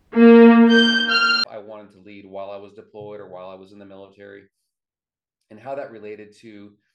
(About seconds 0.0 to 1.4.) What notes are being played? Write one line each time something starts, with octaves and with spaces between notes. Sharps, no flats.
A#3
G6
F6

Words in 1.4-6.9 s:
I wanted to lead while I was deployed or while I was in the military, and how that related to